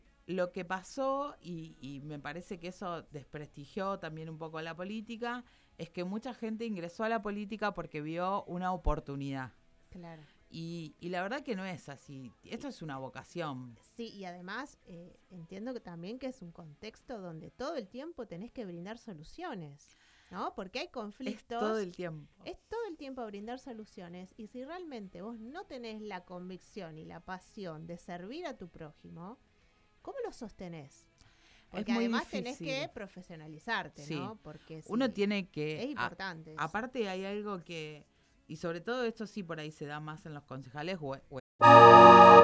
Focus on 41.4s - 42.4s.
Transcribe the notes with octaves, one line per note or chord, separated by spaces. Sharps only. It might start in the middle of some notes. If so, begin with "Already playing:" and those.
F#2 A#2 D5 G#5 A#5 D#6